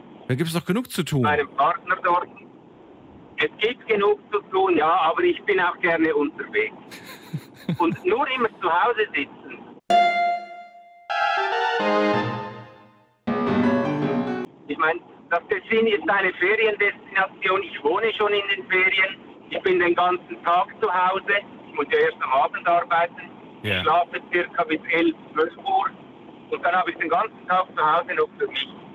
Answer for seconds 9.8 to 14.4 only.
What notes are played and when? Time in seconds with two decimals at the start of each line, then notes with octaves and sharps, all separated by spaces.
9.90 F5
11.10 E5 F5 G5 G#5
11.37 G4 A5
11.52 A#4 F#5 A5
11.80 G#3 D#4 C5
12.13 A#2 A5
13.27 C#2
13.46 A#1 E2 G2 B2
13.63 B2 C#5 B5
13.83 D3 G5
14.02 B1 C#3
14.27 F#4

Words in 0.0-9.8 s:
Da gibt es doch genug zu tun. meinem Partner dort. Es gibt genug zu tun, ja, aber ich bin auch gerne unterwegs. Und nur immer zu Hause sitzen.